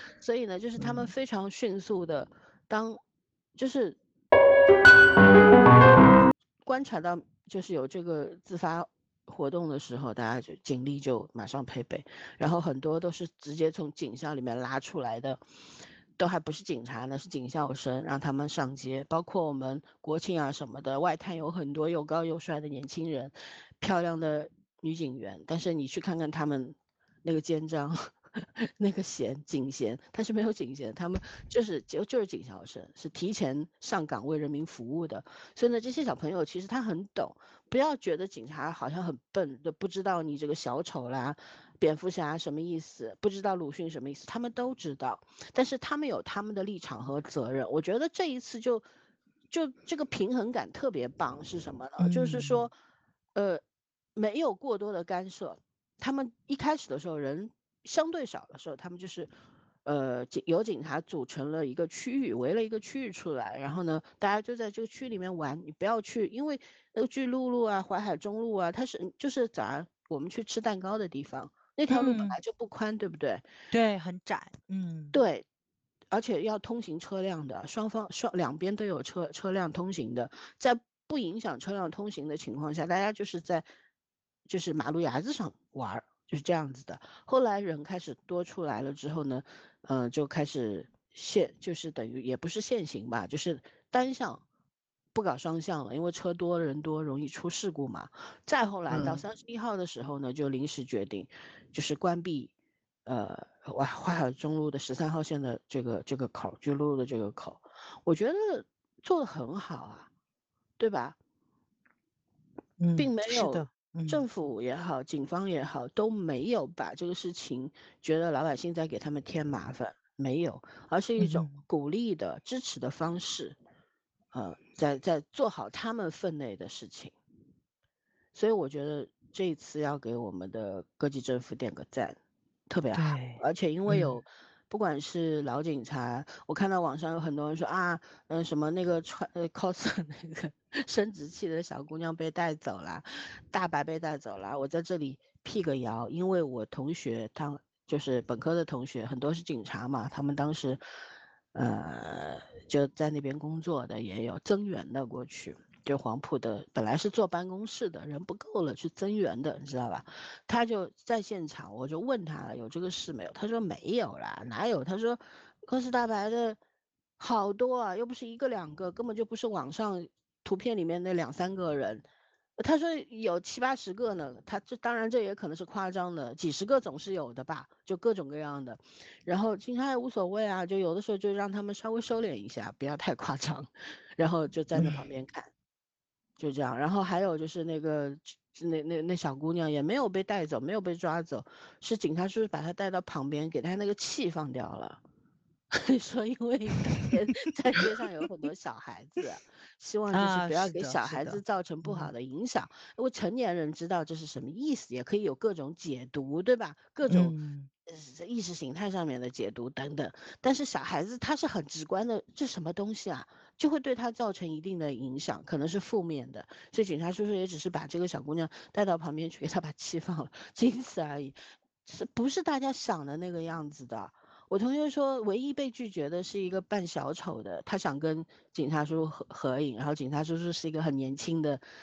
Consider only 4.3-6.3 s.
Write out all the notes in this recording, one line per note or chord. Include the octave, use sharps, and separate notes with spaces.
C#5
G4
F#6
G2
G#4
B3
B2
C5
C2